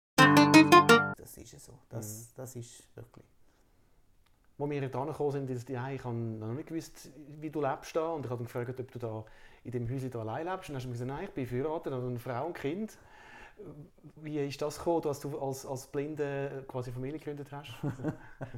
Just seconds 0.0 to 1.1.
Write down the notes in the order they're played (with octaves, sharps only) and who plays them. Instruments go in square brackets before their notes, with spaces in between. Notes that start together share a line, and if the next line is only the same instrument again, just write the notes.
[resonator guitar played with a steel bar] D3 C4
G2
D4
D#4
F4
A#3